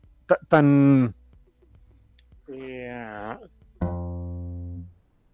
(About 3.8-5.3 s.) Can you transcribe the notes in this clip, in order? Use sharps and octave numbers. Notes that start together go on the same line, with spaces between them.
F2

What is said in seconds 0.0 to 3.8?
ta- tan eh,